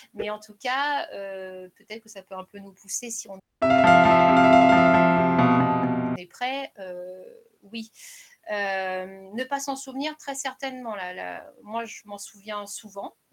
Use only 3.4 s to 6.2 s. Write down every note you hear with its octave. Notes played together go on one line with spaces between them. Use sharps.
C3 E5
F5
E5
F3 F5
E5
F3 F5
E5
F5
C3 E5
F5
E5
C3 F5
E5
F3 F5
E5
F5
F3 E5
C3
B2 F5
B2
B2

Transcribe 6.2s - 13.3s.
est prêt, oui. ne pas s'en souvenir, très certainement. Là, moi, je m'en souviens souvent.